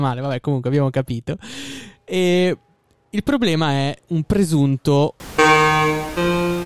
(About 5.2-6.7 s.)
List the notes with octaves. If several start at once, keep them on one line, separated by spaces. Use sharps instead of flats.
D#3
F3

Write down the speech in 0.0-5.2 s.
male, vabbè, comunque abbiamo capito. E il problema è un presunto